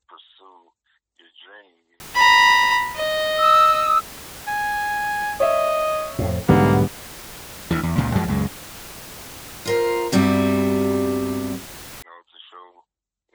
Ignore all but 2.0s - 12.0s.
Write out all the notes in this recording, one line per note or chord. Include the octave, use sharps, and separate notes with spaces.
A#5 B5
D#5
D#6 E6
G#5
C#5 D#5 E5
F2 A2
B1 G#2 D3 G3 G#3 A#3 B3
D2 E3
E2
C#2 A#2 C#3
F#2 F3 F#3 G#3
C#2 F#2 G#3
F4 A#4 C5
G2 C3 G3 B3 F#4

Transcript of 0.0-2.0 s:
pursue your dream. You